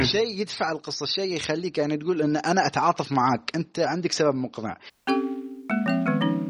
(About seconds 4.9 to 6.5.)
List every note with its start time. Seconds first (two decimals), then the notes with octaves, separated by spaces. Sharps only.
5.07 C4 C#4 G4 A4 G5
5.70 G#3 A#3
5.86 F3 C4 E5
6.06 D#3 G#3 B3
6.21 F3 C#4 D#4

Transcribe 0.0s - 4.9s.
شيء يدفع القصة شيء يخليك يعني تقول إن أنا أتعاطف معك أنت عندك سبب مقنع